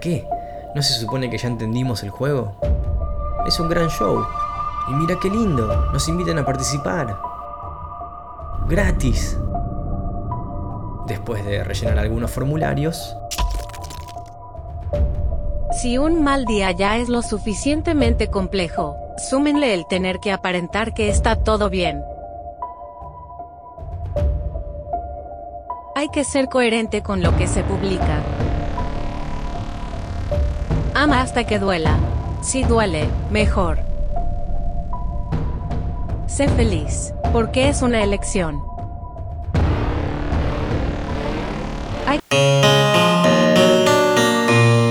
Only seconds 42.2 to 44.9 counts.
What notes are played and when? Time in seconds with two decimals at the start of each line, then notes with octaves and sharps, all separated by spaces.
42.32 C#3
42.63 G#3
42.94 F3
43.24 D#2
43.56 F#3
43.87 D4
44.17 A#3
44.48 A#2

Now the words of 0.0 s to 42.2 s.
qué? ¿No se supone que ya entendimos el juego? Es un gran show, y mira qué lindo, nos invitan a participar. Gratis. Después de rellenar algunos formularios. Si un mal día ya es lo suficientemente complejo, súmenle el tener que aparentar que está todo bien. Hay que ser coherente con lo que se publica. Ama hasta que duela. Si duele, mejor. Sé feliz, porque es una elección. Hay